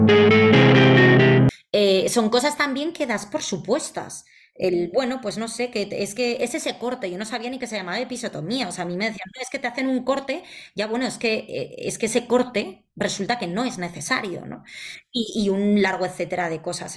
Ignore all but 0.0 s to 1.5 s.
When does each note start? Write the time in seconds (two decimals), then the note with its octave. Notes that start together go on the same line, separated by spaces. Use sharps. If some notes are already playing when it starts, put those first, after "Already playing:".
Already playing: G#2 E3 A3
0.09 G#4
0.31 A4
0.53 C3 E3 G#3 C4 G#4
0.75 G4
0.97 F#4
1.19 G4